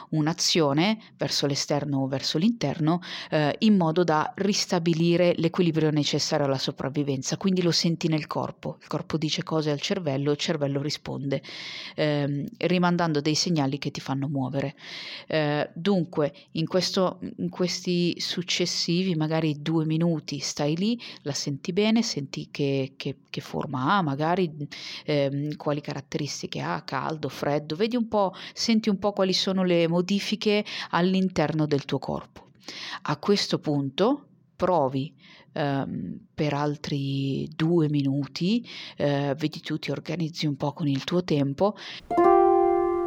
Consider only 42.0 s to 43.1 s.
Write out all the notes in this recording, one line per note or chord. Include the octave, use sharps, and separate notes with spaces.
F5
F4
G4